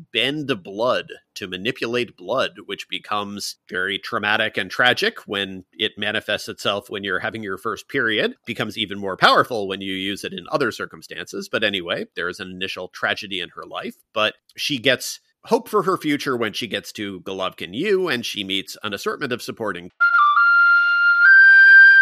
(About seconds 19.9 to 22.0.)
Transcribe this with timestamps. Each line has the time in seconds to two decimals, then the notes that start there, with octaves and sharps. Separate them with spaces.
20.01 F6
20.13 F6
20.19 D6
20.36 F6
21.25 G6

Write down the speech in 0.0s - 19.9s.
bend blood, to manipulate blood, which becomes very traumatic and tragic when it manifests itself when you're having your first period, becomes even more powerful when you use it in other circumstances. But anyway, there is an initial tragedy in her life, but she gets hope for her future when she gets to Godolkin U and she meets an assortment of supporting